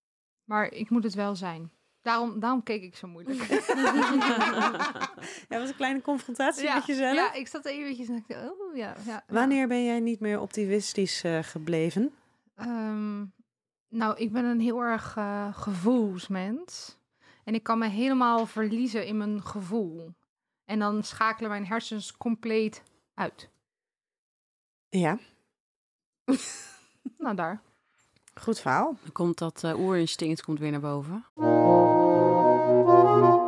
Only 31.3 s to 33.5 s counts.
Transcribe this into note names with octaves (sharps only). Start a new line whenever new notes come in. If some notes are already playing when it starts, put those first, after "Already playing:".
A#2 D#4
F3
F3
B2
B2
B2
B2 F4
G#4
B2
F4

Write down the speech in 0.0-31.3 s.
maar ik moet het wel zijn. Daarom, daarom keek ik zo moeilijk. Ja, was een kleine confrontatie ja, met jezelf. ja, ik zat eventjes en ik dacht, oh ja. ja. Wanneer ben jij niet meer optimistisch eh, gebleven? Ehm, nou, ik ben een heel erg eh, gevoelsmens. En ik kan me helemaal verliezen in mijn gevoel. En dan schakelen mijn hersens compleet uit. Ja, Nou, daar. goed verhaal. dan komt dat eh, oerinstinct komt weer naar boven.